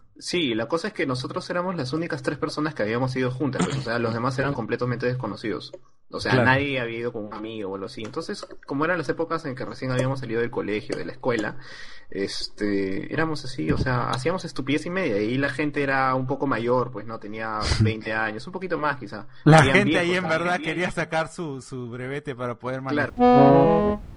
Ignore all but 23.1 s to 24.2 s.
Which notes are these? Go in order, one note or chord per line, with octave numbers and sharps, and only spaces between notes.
B3
C#3
E3
G#3
E2